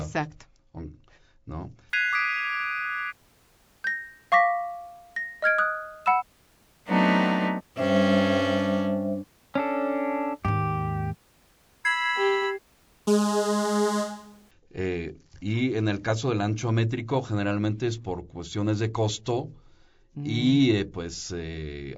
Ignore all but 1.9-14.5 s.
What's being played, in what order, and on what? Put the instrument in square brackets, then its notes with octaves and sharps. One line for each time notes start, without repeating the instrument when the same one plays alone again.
[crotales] F#6 G#6 B6 C7 D#7 F7
D6 D#6 G#6 B6 D7
[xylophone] G6 A#6
F5 C#6 D6 A#6 B6
A#6
D#5 F6 G#6 D7
D#6 F#6
F#5 B5 E6 E7
[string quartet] F#3 A3 B3 C4 D4 D#4
[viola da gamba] G2 C#4 D4 [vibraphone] G3 C5 E5
[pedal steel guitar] C#4 D4 A4
[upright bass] D#2 G#2 [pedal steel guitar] G4
[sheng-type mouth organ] B5 E6 [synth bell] G#6 C7
[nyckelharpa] G4
[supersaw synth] G#3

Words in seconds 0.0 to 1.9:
Exacto. ¿No?